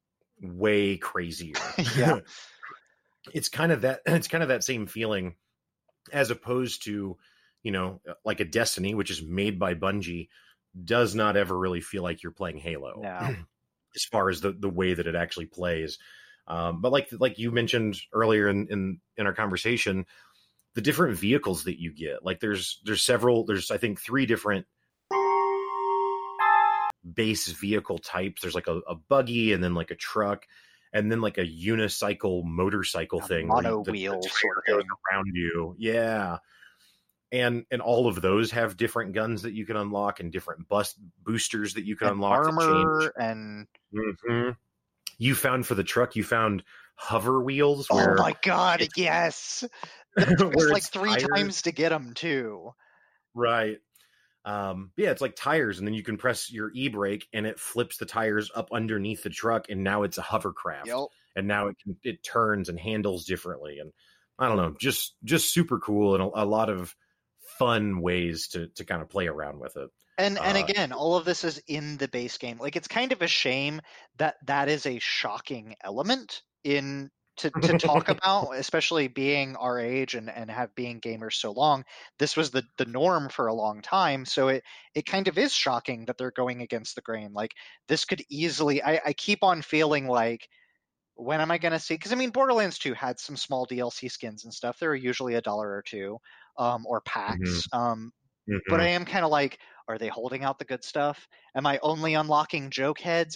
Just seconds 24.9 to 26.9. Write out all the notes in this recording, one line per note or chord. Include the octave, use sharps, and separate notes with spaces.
G4 A#5 C6 C#6
G#5 A5 C6 D#6 E6 A6